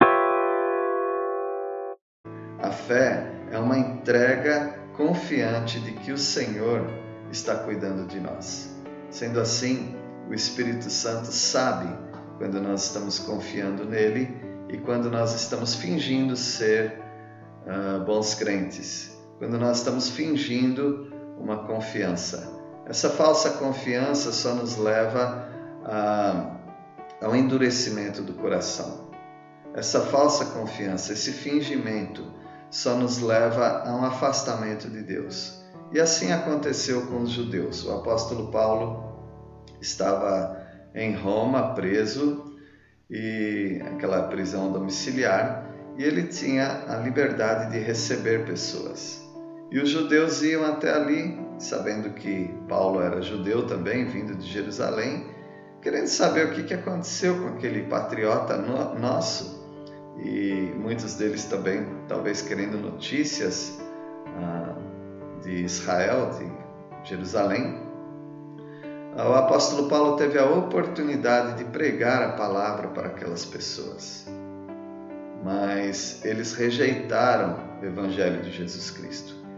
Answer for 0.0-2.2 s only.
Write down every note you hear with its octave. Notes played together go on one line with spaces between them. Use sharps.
F4 G4 B4 C#5 E5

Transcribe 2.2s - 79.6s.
A fé é uma entrega confiante de que o Senhor está cuidando de nós. Sendo assim, o Espírito Santo sabe quando nós estamos confiando nele e quando nós estamos fingindo ser uh, bons crentes, quando nós estamos fingindo uma confiança. Essa falsa confiança só nos leva a, ao endurecimento do coração. Essa falsa confiança, esse fingimento, só nos leva a um afastamento de Deus. E assim aconteceu com os judeus. O apóstolo Paulo estava em Roma preso e aquela prisão domiciliar e ele tinha a liberdade de receber pessoas. E os judeus iam até ali, sabendo que Paulo era judeu também, vindo de Jerusalém, querendo saber o que, que aconteceu com aquele patriota no, nosso. E muitos deles também, talvez, querendo notícias ah, de Israel, de Jerusalém. O apóstolo Paulo teve a oportunidade de pregar a palavra para aquelas pessoas, mas eles rejeitaram o Evangelho de Jesus Cristo.